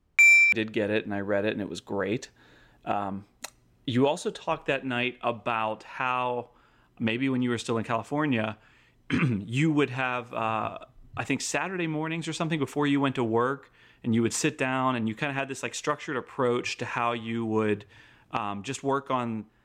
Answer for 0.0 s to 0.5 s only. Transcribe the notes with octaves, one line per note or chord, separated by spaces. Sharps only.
D7